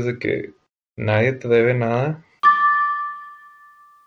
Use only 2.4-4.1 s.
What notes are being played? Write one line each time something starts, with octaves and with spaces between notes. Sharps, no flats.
D6 A6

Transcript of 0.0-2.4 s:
de que nadie te debe nada